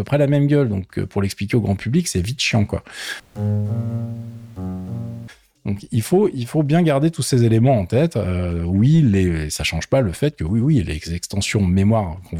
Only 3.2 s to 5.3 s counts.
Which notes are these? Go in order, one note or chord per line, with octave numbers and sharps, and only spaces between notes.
G#2
A#2
F#2
A#2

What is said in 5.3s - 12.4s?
Donc il faut il faut bien garder tous ces éléments en tête. Euh, oui, les, ça change pas le fait que oui oui les extensions mémoire,